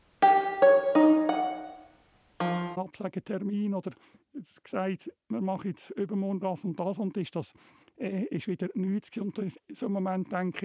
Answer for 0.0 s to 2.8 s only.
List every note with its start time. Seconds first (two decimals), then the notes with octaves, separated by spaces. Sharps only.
0.22 G4
0.62 C#5
0.95 D#4
1.29 F#5
2.40 F3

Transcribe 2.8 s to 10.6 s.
absagen, Termin oder gesagt, wir machen jetzt übermorgen das und das und ist das äh, ist wieder nichts. Und in so einem Moment denke